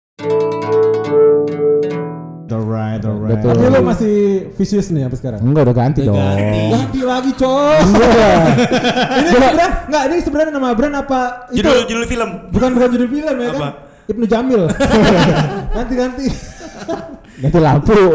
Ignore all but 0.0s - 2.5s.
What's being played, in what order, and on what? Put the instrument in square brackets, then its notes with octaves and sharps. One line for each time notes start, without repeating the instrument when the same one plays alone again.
[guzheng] A2 E3 D4
E4
E4
E4
A2 E3 F#4
F#4
G#4
F#4
E2 D3 D4
E2 D3
F#3
E2 B2 E3